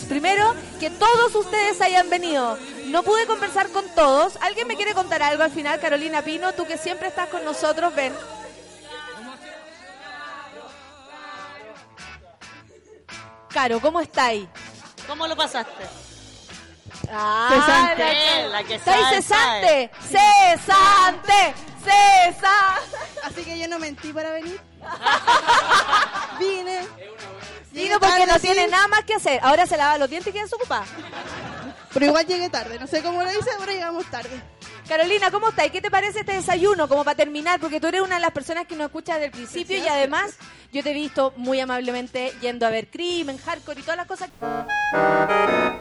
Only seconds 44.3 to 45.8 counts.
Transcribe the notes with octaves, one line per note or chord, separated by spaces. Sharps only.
D3 A#3
G#5
D#3 E3 G3 D4 D#4
G3 G#4 A#4 D#5
F#2 A#2 B3 D#4 A4 D#6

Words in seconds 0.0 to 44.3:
Primero, que todos ustedes hayan venido. No pude conversar con todos. ¿Alguien me quiere contar algo al final? Carolina Pino, tú que siempre estás con nosotros, ven. Caro, ¿cómo estáis? ¿Cómo lo pasaste? Ah, Cesante. la- La que ¿Estáis sabe, cesante? ¡Cesante! ¡Cesante! Así que yo no mentí para venir. Vine. Vino porque no tiene nada más que hacer. Ahora se lava los dientes y queda desocupada. Pero igual llegué tarde. No sé cómo lo hice, pero llegamos tarde. Carolina, ¿cómo estás? ¿Qué te parece este desayuno? Como para terminar, porque tú eres una de las personas que nos escucha desde el principio y además yo te he visto muy amablemente yendo a ver crimen, hardcore y todas las cosas